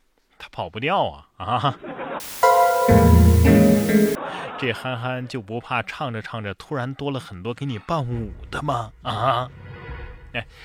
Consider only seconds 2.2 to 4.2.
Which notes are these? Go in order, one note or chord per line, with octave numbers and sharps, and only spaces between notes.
A4 B4 C5 F5 B5
E2 A2 F3 G#3 A#3
D#3 E3 G#3 A#3 C#4
G#3 A3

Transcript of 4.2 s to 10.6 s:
这憨憨就不怕唱着唱着突然多了很多给你伴舞的吗？啊，哎，